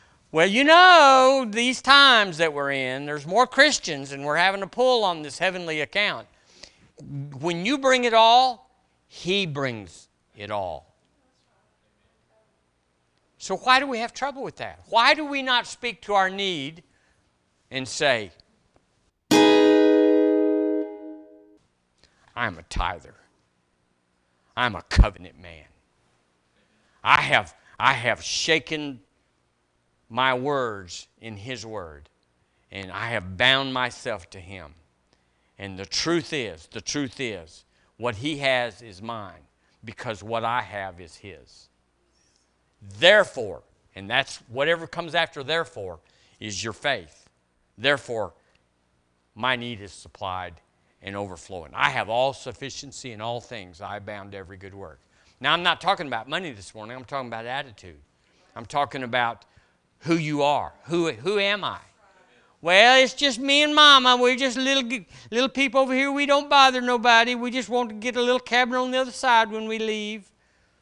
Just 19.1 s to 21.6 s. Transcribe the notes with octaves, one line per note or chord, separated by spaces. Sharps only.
D#4 G#4 B4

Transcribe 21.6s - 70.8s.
I'm a tither, I'm a covenant man? I have, I have shaken my words in His word and I have bound myself to him. And the truth is, the truth is, what he has is mine because what I have is his. Therefore, and that's whatever comes after therefore, is your faith. Therefore, my need is supplied and overflowing. I have all sufficiency in all things. I bound every good work. Now, I'm not talking about money this morning. I'm talking about attitude. I'm talking about who you are. Who, who am I? Well, it's just me and Mama. We're just little little people over here. We don't bother nobody. We just want to get a little cabin on the other side when we leave.